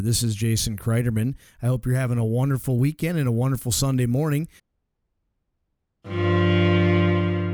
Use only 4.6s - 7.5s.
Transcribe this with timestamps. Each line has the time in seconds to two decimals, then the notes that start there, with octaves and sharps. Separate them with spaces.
6.07 G2 F3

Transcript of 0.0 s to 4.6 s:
This is Jason Kreiderman. I hope you're having a wonderful weekend and a wonderful Sunday morning.